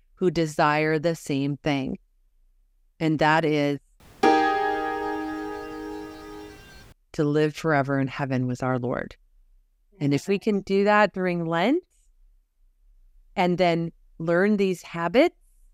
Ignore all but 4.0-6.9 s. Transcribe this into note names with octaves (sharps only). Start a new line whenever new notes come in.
D#4 G4 G#4 A#4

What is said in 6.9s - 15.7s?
to live forever in heaven with our Lord. And if we can do that during Lent and then learn these habits